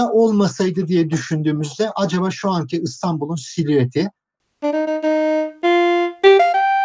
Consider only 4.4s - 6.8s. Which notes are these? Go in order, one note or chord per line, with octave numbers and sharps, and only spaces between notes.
D4
D#4
D#4
D#4
F4
G4
F5
G5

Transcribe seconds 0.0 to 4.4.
ya olmasaydı diye düşündüğümüzde acaba şu anki İstanbul'un silüeti